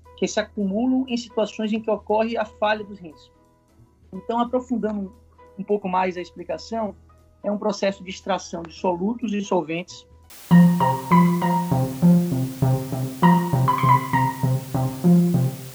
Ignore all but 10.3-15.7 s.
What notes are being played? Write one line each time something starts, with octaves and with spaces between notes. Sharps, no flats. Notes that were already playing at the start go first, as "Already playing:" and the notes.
F3 A#5
C3 A#5
F3 B5
F3 A#5
C3
F3
C3
C3
C3
F3 A#5
C3
B5
C6
C3
B5
C3 A#5
C3
C3
F3
C3